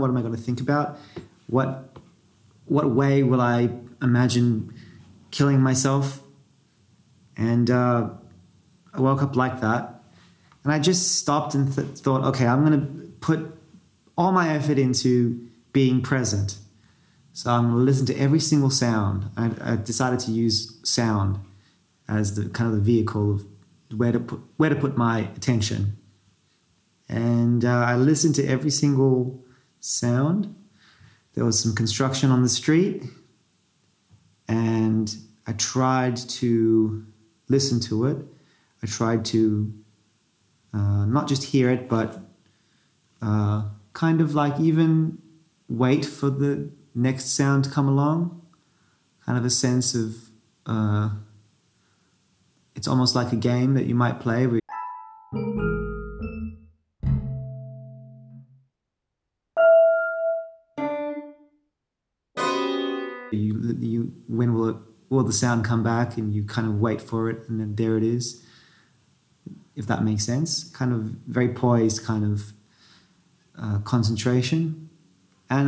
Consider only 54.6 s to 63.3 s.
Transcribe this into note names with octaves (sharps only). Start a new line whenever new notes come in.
G#5 A5 B5 E6
C3 G#3 A3 A#4 D7
G#1 E3 G#4 D#6 F6
E2 A3 E7
C3 A3
E5 F6
D4
B3 C#4 F#4 G4 B4 C5 D#5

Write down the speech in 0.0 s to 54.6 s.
What am I going to think about? What what way will I imagine killing myself? And uh, I woke up like that, and I just stopped and th- thought, okay, I'm going to put all my effort into being present. So I'm going to listen to every single sound. I, I decided to use sound as the kind of the vehicle of where to put where to put my attention and uh, I listened to every single sound. There was some construction on the street, and I tried to listen to it. I tried to uh, not just hear it, but uh, kind of like even wait for the next sound to come along. Kind of a sense of uh, it's almost like a game that you might play where